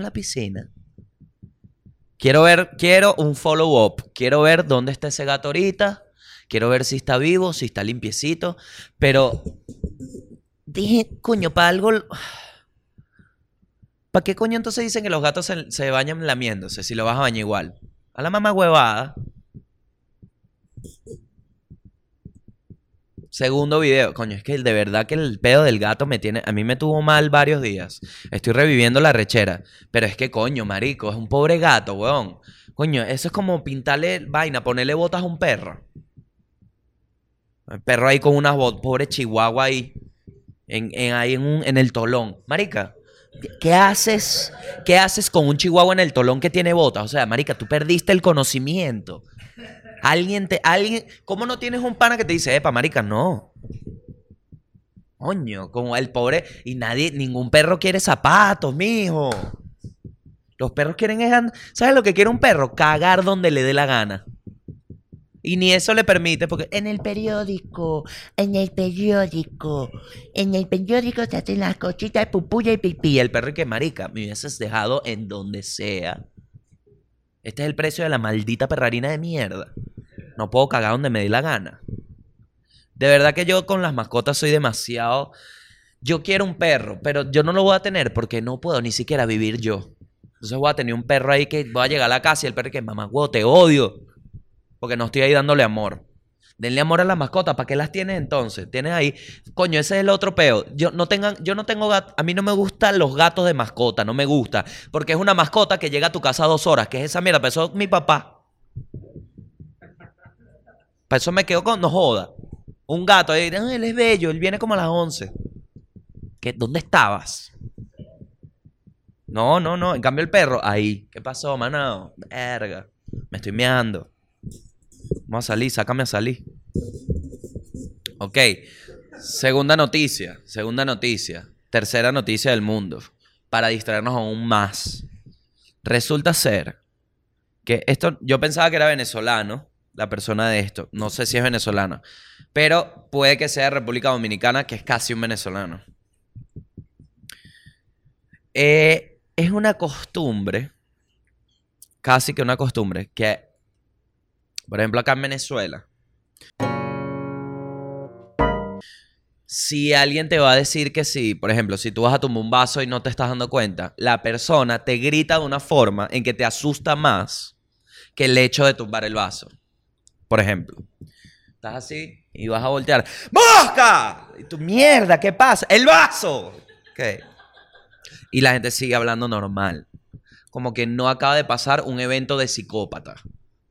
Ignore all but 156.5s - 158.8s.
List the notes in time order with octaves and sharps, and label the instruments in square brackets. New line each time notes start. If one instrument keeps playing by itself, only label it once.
[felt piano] F#2 A#2 [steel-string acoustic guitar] C#3 C#4
[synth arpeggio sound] A1 C#3 [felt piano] G2 F5 [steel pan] A#4 D#5 B5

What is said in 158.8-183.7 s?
si alguien te va a decir que sí, por ejemplo, si tú vas a tomar un vaso y no te estás dando cuenta, la persona te grita de una forma en que te asusta más que el hecho de tumbar el vaso. Por ejemplo, estás así y vas a voltear. ¡Mosca! Y tu mierda, ¿qué pasa? ¡El vaso! Ok. Y la gente sigue hablando normal. Como que no acaba de pasar un evento de psicópata.